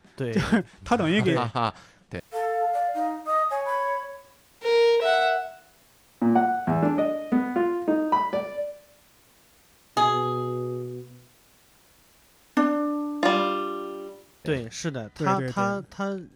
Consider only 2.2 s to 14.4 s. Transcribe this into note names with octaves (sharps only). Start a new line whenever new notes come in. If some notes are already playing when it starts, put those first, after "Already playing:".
A4 F5
D5
D#4
D#5 D#6
C#5 G#5
B5
A#4
E5 F#5
A#2
F#5
E2
D4
D#5
B3
F4
D#4
B5
D5
B2 G#4
D4
G3 F4